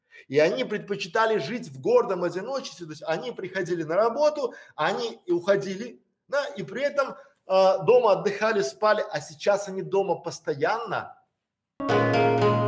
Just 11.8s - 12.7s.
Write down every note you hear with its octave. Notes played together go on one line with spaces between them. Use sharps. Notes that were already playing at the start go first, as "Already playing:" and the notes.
Already playing: C#4 D#4
A#2 G#3 B3
A#3
A#2 G#3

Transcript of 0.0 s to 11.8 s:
И они предпочитали жить в гордом одиночестве, то есть они приходили на работу, они и уходили, да, и при этом э, дома отдыхали, спали, а сейчас они дома постоянно,